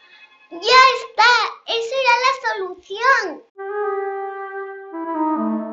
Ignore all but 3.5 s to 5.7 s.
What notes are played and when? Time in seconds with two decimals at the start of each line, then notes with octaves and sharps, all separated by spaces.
3.58 G4
3.70 G#4
3.85 G4
4.93 E4
5.06 E4
5.15 D#4
5.38 A3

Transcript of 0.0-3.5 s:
Ya está, esa era la solución.